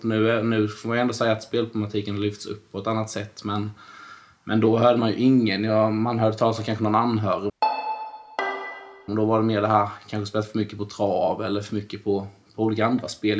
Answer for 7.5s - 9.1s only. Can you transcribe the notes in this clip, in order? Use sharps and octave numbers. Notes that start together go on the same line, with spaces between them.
A5
G4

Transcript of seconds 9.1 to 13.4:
Men då var det mer det här, kanske spelat för mycket på trav eller för mycket på, på olika andra spel.